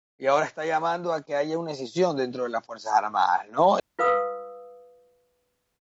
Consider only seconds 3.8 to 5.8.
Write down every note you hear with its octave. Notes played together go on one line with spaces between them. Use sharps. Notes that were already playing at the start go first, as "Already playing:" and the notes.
F4 B4 F5 D#6 E6